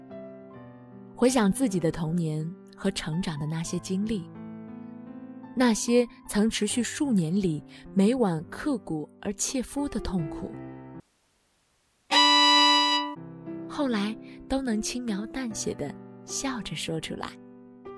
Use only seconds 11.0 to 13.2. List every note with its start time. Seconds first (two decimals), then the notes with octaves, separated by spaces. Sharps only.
12.11 D4 B5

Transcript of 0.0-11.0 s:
回想自己的童年和成长的那些经历，那些曾持续数年里每晚刻骨而切肤的痛苦，